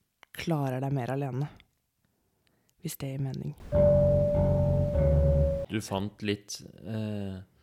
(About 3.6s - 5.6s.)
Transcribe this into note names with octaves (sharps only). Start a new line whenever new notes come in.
F#1 E2 C#3 D5
F#1 E2 C#3
D2 C#3 E3 C#5
C#5
C#5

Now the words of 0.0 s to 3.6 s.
klarer deg mer alene. Hvis det gir mening.